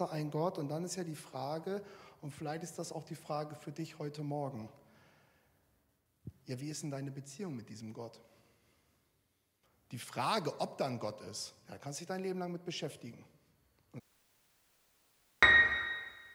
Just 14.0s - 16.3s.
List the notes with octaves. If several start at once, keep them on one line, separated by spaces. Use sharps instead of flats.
A#6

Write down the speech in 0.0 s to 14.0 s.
da ein Gott? Und dann ist ja die Frage, und vielleicht ist das auch die Frage für dich heute Morgen. Ja, wie ist denn deine Beziehung mit diesem Gott? Die Frage, ob da ein Gott ist, ja, kannst dich dein Leben lang mit beschäftigen. Und